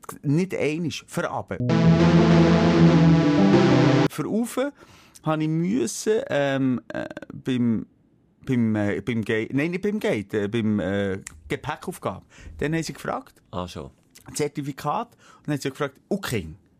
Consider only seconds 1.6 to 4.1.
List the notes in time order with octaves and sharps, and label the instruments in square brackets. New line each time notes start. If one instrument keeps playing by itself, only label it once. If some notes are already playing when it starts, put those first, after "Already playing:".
Already playing: [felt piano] B2
[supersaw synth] E3 [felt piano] A3
[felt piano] E2
[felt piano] E2 [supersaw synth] F3
[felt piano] A3
[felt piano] E2 [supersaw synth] E3
[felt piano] A3
E2
E2
D3
D3
D3
G3
[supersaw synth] C3 [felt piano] F4
[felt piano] D4
D3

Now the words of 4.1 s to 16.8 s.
Für rauf habe ich müssen, ähm, äh, beim, beim, äh, beim Gate, nein, nicht beim Gate, äh, beim, äh, Gepäckaufgabe. Dann haben sie gefragt, Ah, schon. Zertifikat, und dann haben sie gefragt, okay.